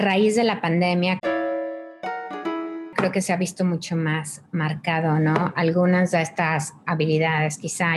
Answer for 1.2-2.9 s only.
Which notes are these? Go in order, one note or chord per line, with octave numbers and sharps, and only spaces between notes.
E4 C#5 D5 F5
A#4 F#5
D4 G#4
E4 G#4